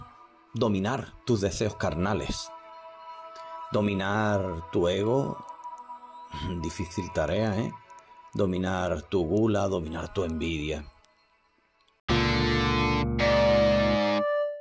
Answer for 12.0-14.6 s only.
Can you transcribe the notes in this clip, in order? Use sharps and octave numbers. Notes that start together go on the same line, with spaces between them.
C#2 A#2 D3
G#2 D5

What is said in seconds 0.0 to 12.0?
dominar tus deseos carnales, dominar tu ego, difícil tarea, ¿eh? Dominar tu gula, dominar tu envidia.